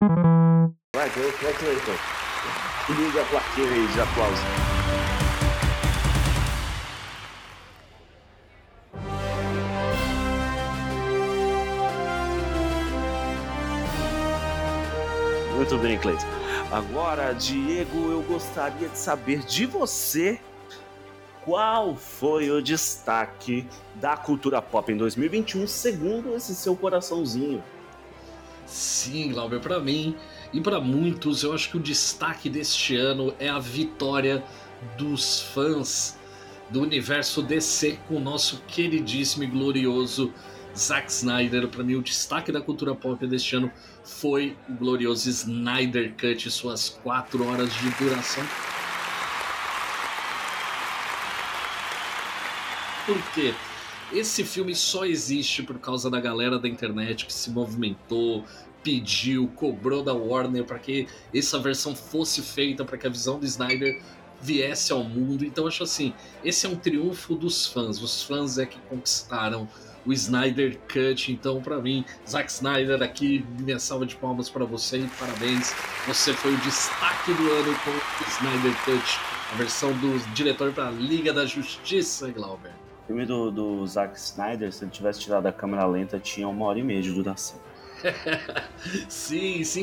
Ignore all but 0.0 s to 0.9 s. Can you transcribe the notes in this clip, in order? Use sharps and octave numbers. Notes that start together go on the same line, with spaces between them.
G#3
E3
F3
E3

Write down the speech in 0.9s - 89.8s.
Vai, vai, vai, Cleiton. Liga a plaquinha aí de aplausos. Muito bem, Cleiton. Agora, Diego, eu gostaria de saber de você qual foi o destaque da cultura pop em 2021, segundo esse seu coraçãozinho. Sim, Glauber, pra mim e pra muitos, eu acho que o destaque deste ano é a vitória dos fãs do universo DC com o nosso queridíssimo e glorioso Zack Snyder. Pra mim, o destaque da cultura pop deste ano foi o glorioso Snyder Cut, suas quatro horas de duração. Por quê? Esse filme só existe por causa da galera da internet que se movimentou, pediu, cobrou da Warner para que essa versão fosse feita, para que a visão do Snyder viesse ao mundo. Então acho assim, esse é um triunfo dos fãs. Os fãs é que conquistaram o Snyder Cut. Então, para mim, Zack Snyder aqui, minha salva de palmas para você e parabéns. Você foi o destaque do ano com o Snyder Cut, a versão do diretor para a Liga da Justiça, Glauber. O filme do, do Zack Snyder, se ele tivesse tirado a câmera lenta, tinha uma hora e meia de duração. Sim, sim.